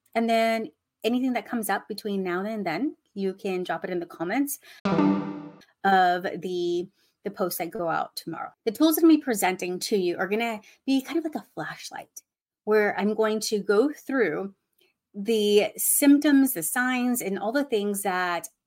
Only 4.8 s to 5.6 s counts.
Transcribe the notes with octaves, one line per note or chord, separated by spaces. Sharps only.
G3
E3
D4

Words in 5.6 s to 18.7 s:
of the the posts that go out tomorrow. The tools I'm going to be presenting to you are going to be kind of like a flashlight where I'm going to go through the symptoms, the signs, and all the things that